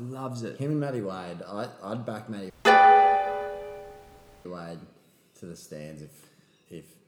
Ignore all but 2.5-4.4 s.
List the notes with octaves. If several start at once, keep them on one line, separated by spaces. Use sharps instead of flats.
G#4 B4 D5 G5